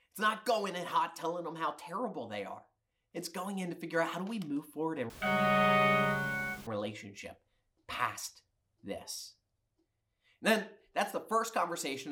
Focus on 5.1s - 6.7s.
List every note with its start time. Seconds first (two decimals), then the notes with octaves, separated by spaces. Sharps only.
5.23 C#3 G3 G#3 C#5 D#5 F#5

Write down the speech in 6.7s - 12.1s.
relationship past this. And then that's the first conversation.